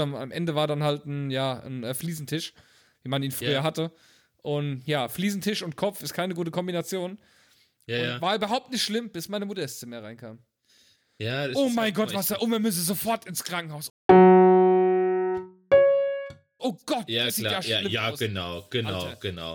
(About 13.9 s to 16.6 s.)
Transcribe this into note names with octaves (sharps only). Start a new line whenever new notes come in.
F#3
C#5